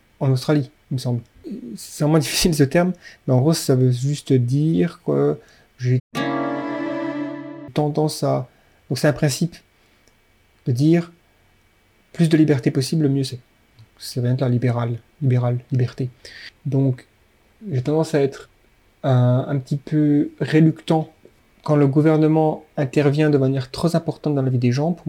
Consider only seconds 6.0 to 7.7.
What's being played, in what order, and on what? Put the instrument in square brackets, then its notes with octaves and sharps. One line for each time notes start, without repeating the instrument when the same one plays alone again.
[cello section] C#3 D4 E4 [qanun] A#3 C#4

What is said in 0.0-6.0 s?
en Australie, il me semble c'est vraiment difficile ce terme, mais en gros, ça veut juste dire que j'ai